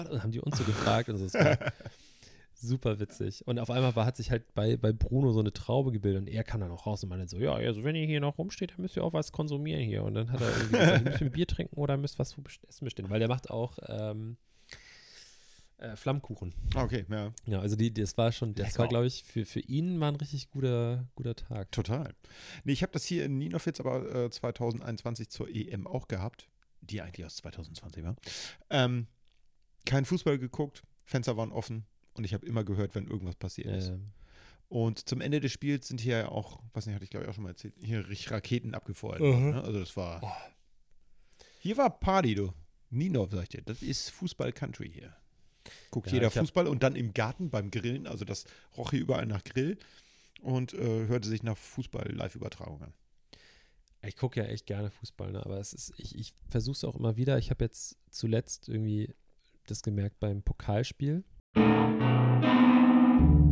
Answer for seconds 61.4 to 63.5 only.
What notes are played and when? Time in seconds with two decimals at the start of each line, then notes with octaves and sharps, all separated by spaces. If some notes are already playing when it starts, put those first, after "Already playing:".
61.56 A#2 A3 C#4 D#4
62.00 B2 C#4
62.42 B3 C4 D#4
63.18 A1 D2 D3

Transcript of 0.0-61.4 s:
War das? Und haben die uns so gefragt und so. Super witzig. Und auf einmal war, hat sich halt bei, bei Bruno so eine Traube gebildet und er kam dann auch raus und meinte so, ja, also wenn ihr hier noch rumsteht, dann müsst ihr auch was konsumieren hier. Und dann hat er irgendwie gesagt, ihr müsst ein Bier trinken oder müsst was essen bestellen, weil der macht auch ähm, äh, Flammkuchen. Okay, ja. Ja, also die, das war schon, das Lecker. war, glaube ich, für, für ihn mal ein richtig guter, guter Tag. Total. Nee, ich habe das hier in Nienhof jetzt aber äh, 2021 zur EM auch gehabt, die eigentlich aus 2020 war. Ähm, kein Fußball geguckt, Fenster waren offen und ich habe immer gehört, wenn irgendwas passiert ist. Ähm, Und zum Ende des Spiels sind hier ja auch, was nicht, hatte ich glaube ich auch schon mal erzählt, hier richtig Raketen abgefeuert. Mhm. worden, Ne? Also das war. Oh. Hier war Party, du. Nienhof, sag ich dir. Das ist Fußball-Country hier. Guckt Ja, jeder Fußball und dann im Garten beim Grillen, also das roch hier überall nach Grill und äh, hörte sich nach Fußball-Live-Übertragung an. Ich gucke ja echt gerne Fußball, ne? aber es ist, ich, ich versuche es auch immer wieder. Ich habe jetzt zuletzt irgendwie das gemerkt beim Pokalspiel.